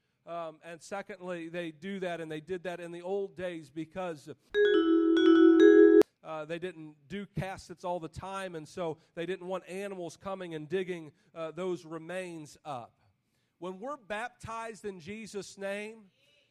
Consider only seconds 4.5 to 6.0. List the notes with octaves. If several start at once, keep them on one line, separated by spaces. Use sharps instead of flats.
G#4
F#4
E4
F#4
E4
F#4
G#4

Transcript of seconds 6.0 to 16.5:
uh, they didn't do caskets all the time, and so they didn't want animals coming and digging uh, those remains up. When we're baptized in Jesus' name,